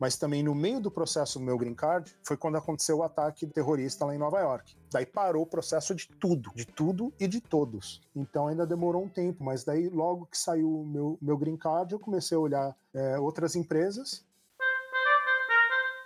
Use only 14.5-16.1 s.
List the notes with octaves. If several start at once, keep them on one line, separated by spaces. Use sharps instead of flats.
C5
C5
D5
C5
A#4
C5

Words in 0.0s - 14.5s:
Mas também no meio do processo do meu green card foi quando aconteceu o ataque terrorista lá em Nova York. Daí parou o processo de tudo, de tudo e de todos. Então ainda demorou um tempo, mas daí logo que saiu o meu, meu green card, eu comecei a olhar é, outras empresas